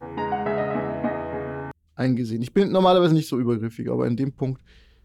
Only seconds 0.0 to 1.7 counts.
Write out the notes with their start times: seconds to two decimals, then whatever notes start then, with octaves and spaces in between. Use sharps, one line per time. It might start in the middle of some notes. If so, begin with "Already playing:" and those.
Already playing: E2 C#3
0.17 G#3 A#5
0.32 F#5
0.46 C#3 E5
0.58 D#5
0.71 E2 E5
1.04 E2 D#5
1.32 C#3